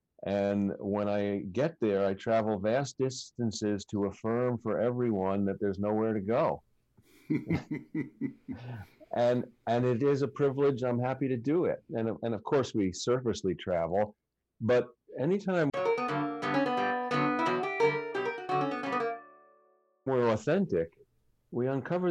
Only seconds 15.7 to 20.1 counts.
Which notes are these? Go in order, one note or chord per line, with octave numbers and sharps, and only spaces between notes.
A#2 F#3 C#5
A#4
B3
G2 D3 F#3 A#3
G2 D3 G3 B3
C#4
B3
A#2 G3
F#2 D3 F#3 B3
E4
E2 B2 F#3 F#4
G4
F#2 D3 G3 A#4
B2 F#3 G4
A#4
F#4
F#2 D3 F#3 F#4
C#4
B3
A#2 G3 C#4
B3
A#3